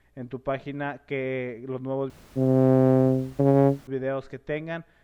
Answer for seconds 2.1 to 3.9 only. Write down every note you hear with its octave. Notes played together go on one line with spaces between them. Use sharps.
C3
C#3